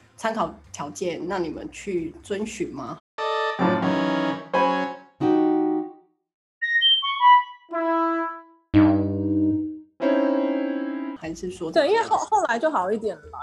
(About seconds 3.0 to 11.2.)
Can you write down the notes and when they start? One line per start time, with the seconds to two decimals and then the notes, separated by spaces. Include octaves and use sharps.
3.18 A4 D5 D#5
3.59 F#2 A2 F3 D5
3.82 F#2 D#3 E3 C#4
4.54 F#3 C#4 C5 G#5 B5
5.20 F3 D#4 F#4 G4
6.62 A#6
6.81 G7
7.02 C#6
7.20 B5
7.71 E4
8.74 G2 D#4
10.00 C4 C#4 D#4 E4 C5 C#5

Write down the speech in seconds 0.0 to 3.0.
参考条件，让你们去遵循吗？